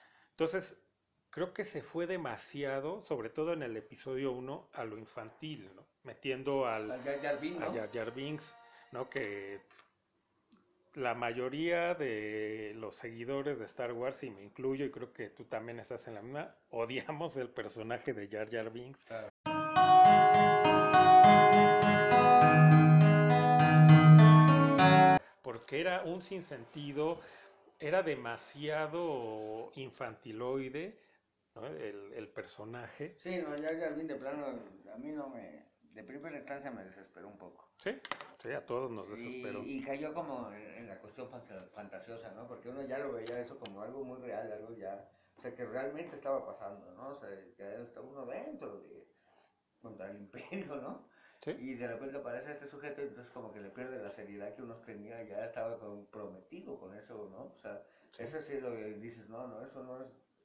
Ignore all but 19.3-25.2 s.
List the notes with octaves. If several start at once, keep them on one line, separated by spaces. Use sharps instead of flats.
D#4
F#4
G#3
G#3
D#4
F#4
G#3
G#3
G#3
B3
D#3
D#3
G#3
B3
D#3
D#3
A3
C#4
F#3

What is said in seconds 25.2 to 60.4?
porque era un sinsentido, era demasiado infantiloide, ¿no? el, el, personaje. Sí, no, Jar Jar Binks de plano, a mí no me de primera instancia me desesperó un poco. Sí, sí, a todos nos desesperó. Y, cayó como en, la cuestión fantasiosa, ¿no? Porque uno ya lo veía eso como algo muy real, algo ya, o sea, que realmente estaba pasando, ¿no? O sea, que está uno dentro de, contra el imperio, ¿no? ¿Sí? Y de repente aparece este sujeto y entonces como que le pierde la seriedad que uno tenía, ya estaba comprometido con eso, ¿no? O sea, eso sí lo que dices, no, no, eso no es...